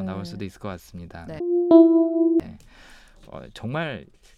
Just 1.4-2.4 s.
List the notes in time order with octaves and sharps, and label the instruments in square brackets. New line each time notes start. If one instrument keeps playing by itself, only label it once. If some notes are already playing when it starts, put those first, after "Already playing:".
Already playing: [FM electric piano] F4
E4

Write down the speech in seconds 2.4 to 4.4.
네. 어, 정말